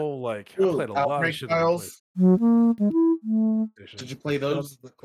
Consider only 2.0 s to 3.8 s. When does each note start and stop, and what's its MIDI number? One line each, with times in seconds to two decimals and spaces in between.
2.17 2.38 54
2.39 2.71 58
2.79 2.92 56
2.92 3.12 64
3.23 3.62 57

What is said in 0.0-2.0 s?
Like I played a lot of Outbreak shit on Files.